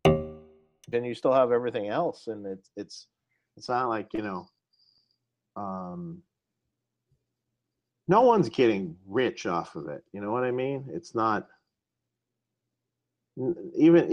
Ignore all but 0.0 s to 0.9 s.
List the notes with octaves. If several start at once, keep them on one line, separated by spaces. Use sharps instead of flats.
D#2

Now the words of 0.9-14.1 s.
and you still have everything else. And it's it's it's not like you know um no one's getting rich off of it. You know what i mean? It's not even